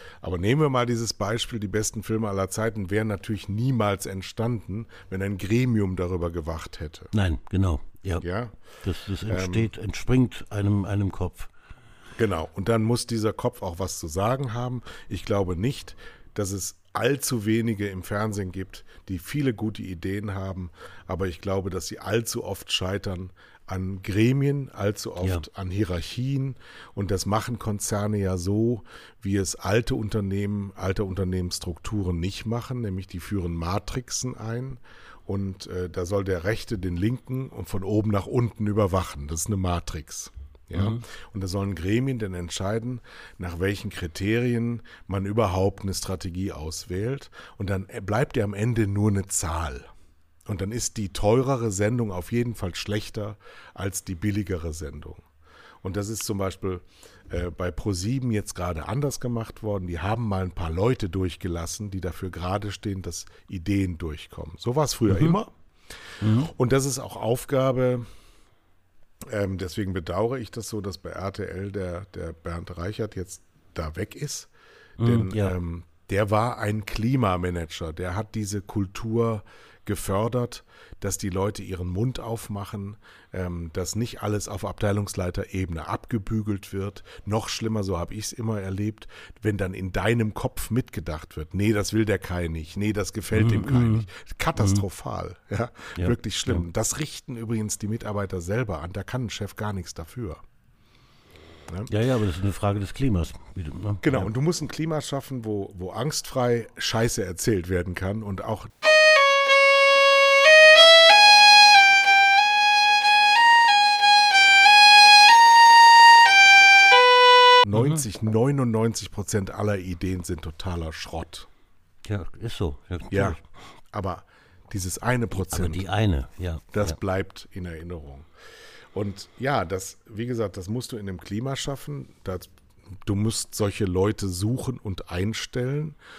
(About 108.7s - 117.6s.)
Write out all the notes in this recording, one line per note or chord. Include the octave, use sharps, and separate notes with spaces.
D#5
C#5
C#5
D#5
E5
G#5
G5
G5
G#5
G#5
A#5
G#5
G#5
G5
G#5
A#5
G5
B4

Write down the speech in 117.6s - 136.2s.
90, 99 Prozent aller Ideen sind totaler Schrott. ja, ist so. Ja, Ja, aber dieses eine Aber Prozent, die eine, ja. das ja. bleibt in Erinnerung. Und ja, das, wie gesagt, das musst du in dem Klima schaffen. Das, du musst solche Leute suchen und einstellen.